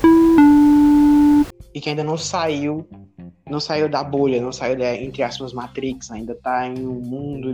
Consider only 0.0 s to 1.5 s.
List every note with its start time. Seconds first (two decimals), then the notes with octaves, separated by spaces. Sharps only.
0.04 E4
0.38 D4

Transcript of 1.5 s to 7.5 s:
e que ainda não saiu, não saiu da bolha, não saiu da, entre aspas, Matrix, ainda tá em um mundo